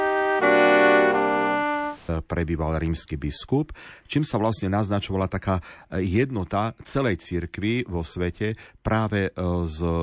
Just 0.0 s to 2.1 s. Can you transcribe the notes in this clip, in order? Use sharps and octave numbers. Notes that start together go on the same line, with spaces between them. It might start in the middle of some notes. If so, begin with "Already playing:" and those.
Already playing: D#4 G4
C3 G3 A#3 D4 F#4
D4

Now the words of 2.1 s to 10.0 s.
prebýval rímsky biskup, čím sa vlastne naznačovala taká e, jednota celej církvy vo svete práve e, s